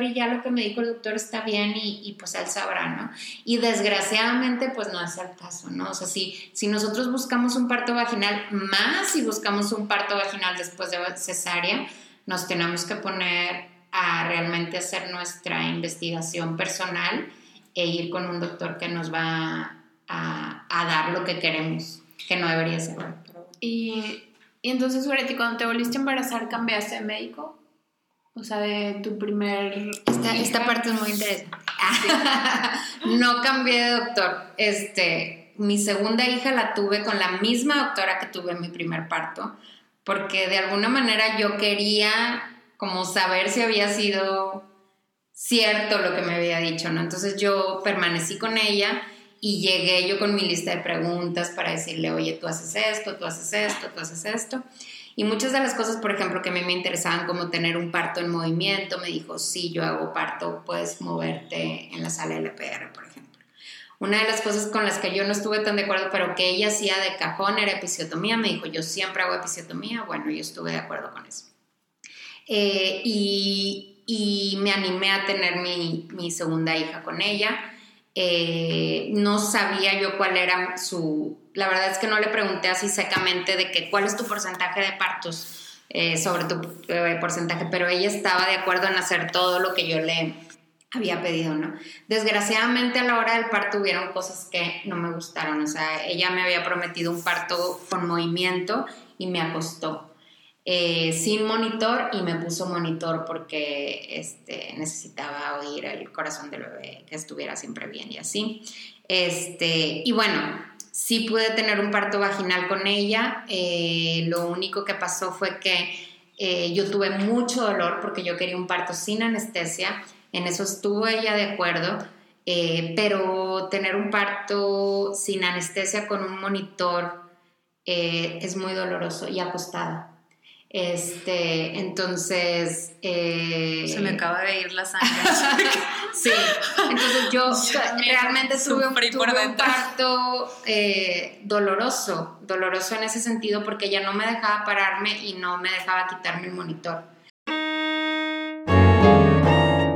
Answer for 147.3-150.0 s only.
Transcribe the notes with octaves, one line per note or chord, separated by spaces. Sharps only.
D#4
F#2 E3 A3 A#3 C#4 A4 C#5
F2 D#3 G3 D4 G#4 F5
C#3 E3 F3 C#4 A4 A#5